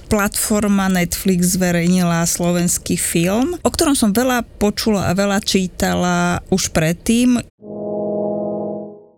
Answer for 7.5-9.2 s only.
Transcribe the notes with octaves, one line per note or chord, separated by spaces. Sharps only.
G#1 A#2 E3 G#3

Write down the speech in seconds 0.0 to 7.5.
Plat platforma Netflix zverejnila slovenský film, o ktorom som veľa počula a veľa čítala už predtým.